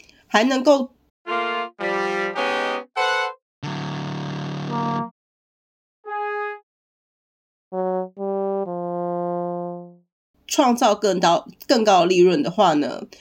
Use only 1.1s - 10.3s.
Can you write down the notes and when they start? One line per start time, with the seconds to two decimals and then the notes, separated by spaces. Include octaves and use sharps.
1.27 A3 A#3 F4
1.80 F3 G3
2.35 G#3 B3 C#4 D#4 G4
2.97 A4 B4 C5 F#5
3.63 D3 F#3
4.69 A#3
6.07 G#4
7.73 F#3
8.19 G3
8.67 F3